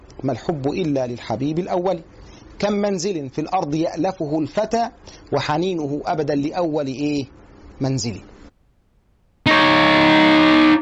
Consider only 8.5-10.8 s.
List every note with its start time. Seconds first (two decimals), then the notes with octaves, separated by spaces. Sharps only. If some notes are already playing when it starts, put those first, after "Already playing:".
9.46 D#4 C#5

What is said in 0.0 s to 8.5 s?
ما الحب إلا للحبيب الأول. كم منزل في الأرض يألفه الفتى وحنينه أبدا لأول إيه؟ منزل.